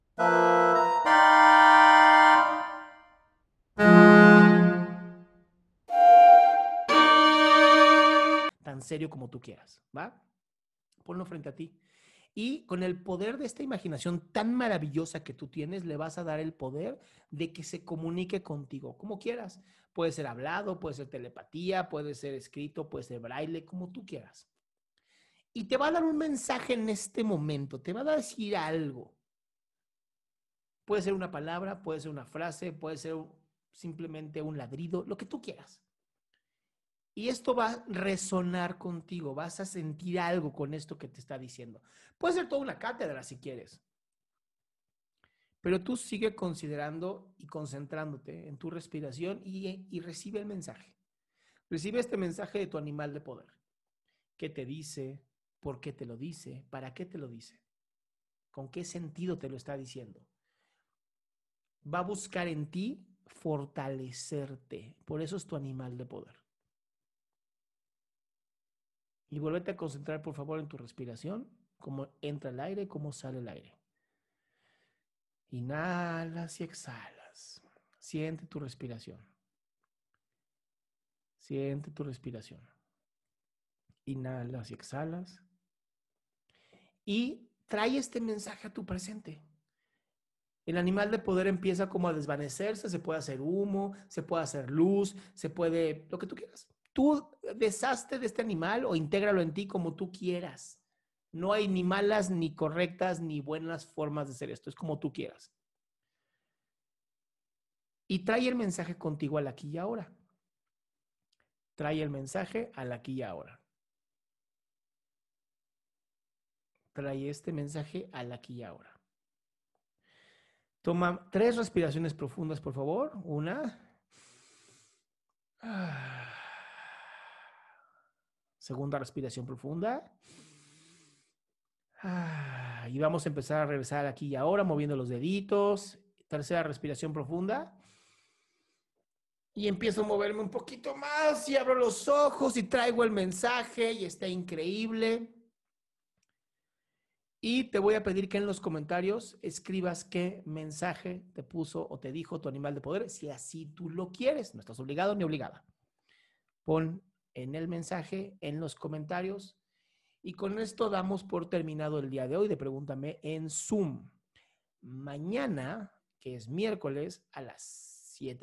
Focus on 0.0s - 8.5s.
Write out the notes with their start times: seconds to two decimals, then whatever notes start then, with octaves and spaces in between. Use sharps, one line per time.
0.19 F3 A#3 B4 E5
0.75 A#5
1.06 D#4 D5 F5 G5 B5 C6
3.79 F3 G#3
5.91 F5 G5
6.89 D#4 D5